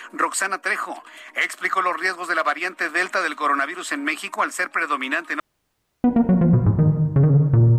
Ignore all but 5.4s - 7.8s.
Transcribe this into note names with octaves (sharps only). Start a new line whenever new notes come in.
B3
A#3
F#3
F3
B2
G#2
D#3
C#3
D#3
C#3
A#2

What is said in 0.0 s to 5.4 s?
Roxana Trejo, explicó los riesgos de la variante Delta del coronavirus en México al ser predominante en